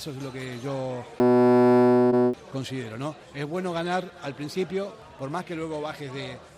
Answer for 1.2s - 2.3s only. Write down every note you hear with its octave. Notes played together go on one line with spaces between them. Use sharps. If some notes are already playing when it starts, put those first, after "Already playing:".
Already playing: B2
B2